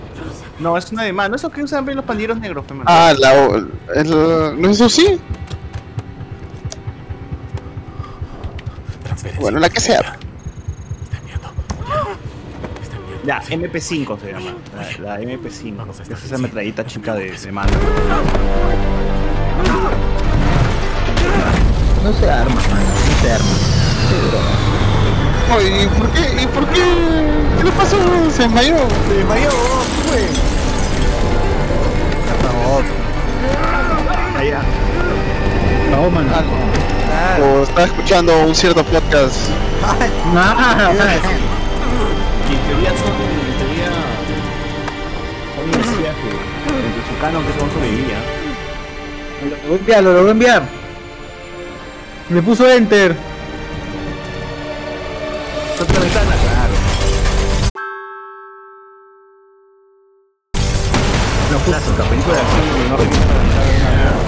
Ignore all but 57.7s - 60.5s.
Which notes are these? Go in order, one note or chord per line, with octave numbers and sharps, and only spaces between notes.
G4 A5 C#6 E6 G6 G#6